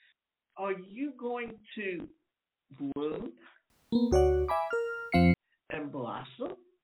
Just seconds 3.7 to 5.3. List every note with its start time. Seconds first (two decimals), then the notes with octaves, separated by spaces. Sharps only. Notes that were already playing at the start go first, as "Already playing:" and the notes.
3.92 A#3 B3
4.11 D2 F#4 C#5 D5 F#5
4.48 E5 G#5 B5 D6
4.70 A#4 F6
5.12 F2 F3 C4 F5 C7 C#7